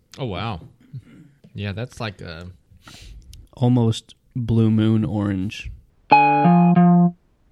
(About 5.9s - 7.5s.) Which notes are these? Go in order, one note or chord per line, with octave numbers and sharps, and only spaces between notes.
D3 G#5
F3
F3